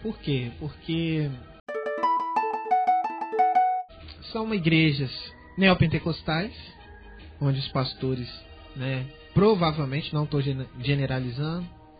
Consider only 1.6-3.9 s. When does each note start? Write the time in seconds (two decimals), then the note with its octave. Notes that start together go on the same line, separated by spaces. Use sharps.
1.68 D5
1.74 A4
1.86 D5
1.98 E4
2.03 B5
2.20 E4 B5
2.36 A5
2.42 A4
2.53 A5
2.65 A4
2.71 F#5
2.87 E4 F#5
3.04 A5
3.10 E4
3.21 A5
3.32 A4
3.39 F#5
3.55 B4 F#5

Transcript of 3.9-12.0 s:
são igrejas neopentecostais, onde os pastores, né, provavelmente, não estou generalizando,